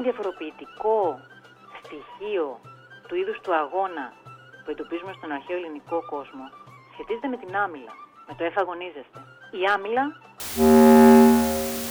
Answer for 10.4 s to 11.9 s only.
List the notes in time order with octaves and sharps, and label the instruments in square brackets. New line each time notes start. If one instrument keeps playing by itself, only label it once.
[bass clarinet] D#2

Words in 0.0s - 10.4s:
διαφοροποιητικό στοιχείο του είδους του αγώνα που εντοπίζουμε στον αρχαίο ελληνικό κόσμο σχετίζεται με την άμυλα, με το εφαγωνίζεστε. Η άμυλα